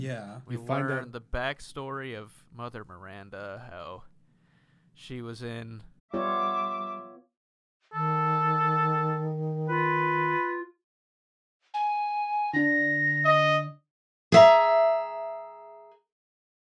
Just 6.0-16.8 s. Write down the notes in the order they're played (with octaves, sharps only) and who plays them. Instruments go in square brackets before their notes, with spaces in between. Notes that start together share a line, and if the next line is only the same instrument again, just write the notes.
[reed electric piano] G3 [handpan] B3 F4 C#5 [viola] E5 D6
[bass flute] D#3 [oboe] A4
[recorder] F4 [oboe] B4
[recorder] G#5
[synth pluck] D3 D4 [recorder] A#6
[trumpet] D#5
[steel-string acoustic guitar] G#4 E5 A#5